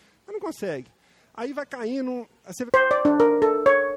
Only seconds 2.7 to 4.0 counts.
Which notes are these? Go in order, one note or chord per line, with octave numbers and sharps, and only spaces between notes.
C5
D5
D4
A#4
A4
C#5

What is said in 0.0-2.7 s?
ela não consegue. Aí vai caindo, você vê